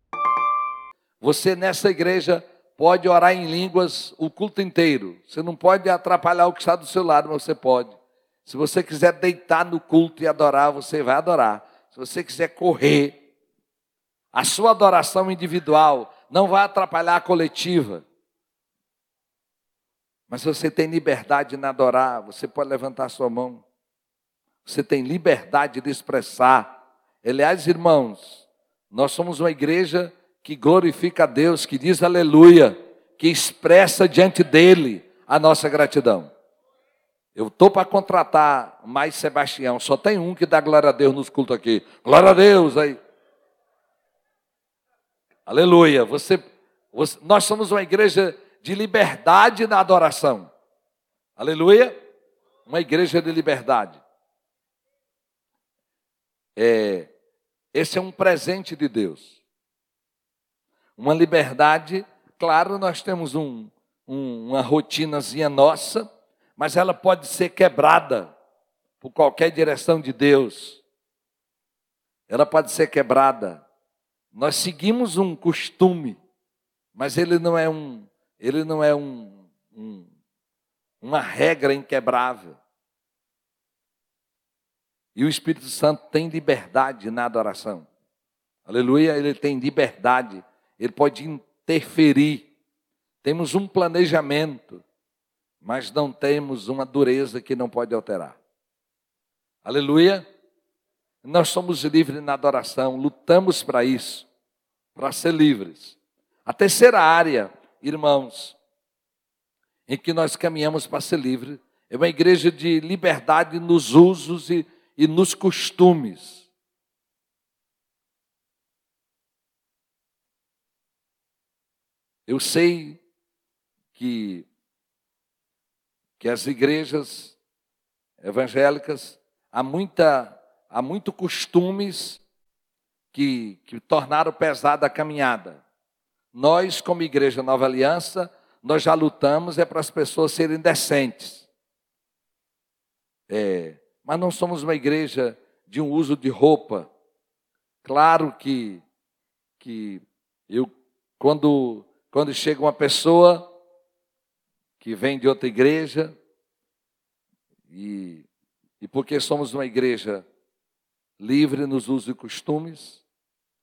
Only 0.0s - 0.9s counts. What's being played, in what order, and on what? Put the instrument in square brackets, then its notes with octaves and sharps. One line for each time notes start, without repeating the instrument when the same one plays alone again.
[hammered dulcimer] D6
C6
D6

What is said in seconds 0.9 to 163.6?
Você nessa igreja pode orar em línguas o culto inteiro. Você não pode atrapalhar o que está do seu lado, mas você pode. Se você quiser deitar no culto e adorar, você vai adorar. Se você quiser correr, a sua adoração individual não vai atrapalhar a coletiva. Mas se você tem liberdade na adorar, você pode levantar sua mão. Você tem liberdade de expressar. Aliás, irmãos, nós somos uma igreja que glorifica a Deus, que diz aleluia, que expressa diante dele a nossa gratidão. Eu estou para contratar mais Sebastião, só tem um que dá glória a Deus nos cultos aqui. Glória a Deus aí. Aleluia. Você, você, nós somos uma igreja de liberdade na adoração. Aleluia. Uma igreja de liberdade. É, esse é um presente de Deus. Uma liberdade, claro, nós temos um, um, uma rotinazinha nossa, mas ela pode ser quebrada por qualquer direção de Deus. Ela pode ser quebrada. Nós seguimos um costume, mas ele não é um, ele não é um, um uma regra inquebrável. E o Espírito Santo tem liberdade na adoração. Aleluia, ele tem liberdade ele pode interferir. Temos um planejamento, mas não temos uma dureza que não pode alterar. Aleluia. Nós somos livres na adoração, lutamos para isso, para ser livres. A terceira área, irmãos, em que nós caminhamos para ser livres, é uma igreja de liberdade nos usos e, e nos costumes. Eu sei que, que as igrejas evangélicas há, muita, há muito costumes que, que tornaram pesada a caminhada. Nós, como Igreja Nova Aliança, nós já lutamos é para as pessoas serem decentes. É, mas não somos uma igreja de um uso de roupa. Claro que, que eu, quando, quando chega uma pessoa que vem de outra igreja, e, e porque somos uma igreja livre nos usos e costumes,